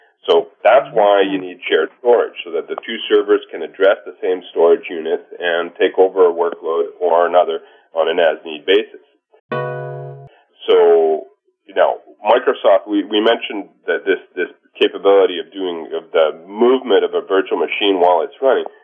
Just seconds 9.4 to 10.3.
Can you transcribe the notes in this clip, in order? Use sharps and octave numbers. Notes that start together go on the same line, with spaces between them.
C#3 F#4 B4 D#5